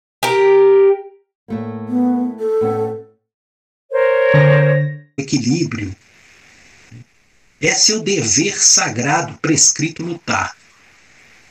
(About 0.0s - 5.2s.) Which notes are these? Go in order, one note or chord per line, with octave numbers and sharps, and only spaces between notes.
G4 A#4
A2 A3 A#3
B3
A4
A2 B3 C#4
A#4 C5 C#5
D3 A#6